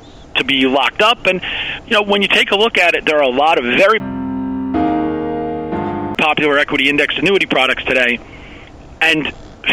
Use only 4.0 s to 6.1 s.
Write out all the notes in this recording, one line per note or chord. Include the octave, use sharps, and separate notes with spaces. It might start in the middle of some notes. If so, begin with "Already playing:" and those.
Already playing: F2 C3 G3
D#2 D#3 A#3 D#4 G#4
G2 D3 F3 G#3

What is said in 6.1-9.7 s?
popular equity index annuity products today, and